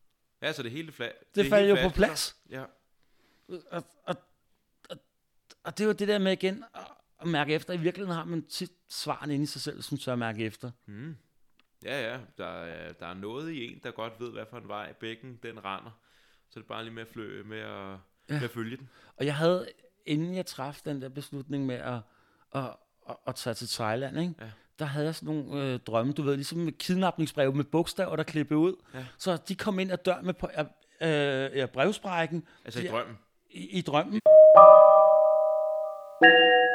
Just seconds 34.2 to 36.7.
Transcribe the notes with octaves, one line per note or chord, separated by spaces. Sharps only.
D#5
D5 D#5 G5 B5 D6 D#6
E4 B4 F#5 G#6 A#6 F7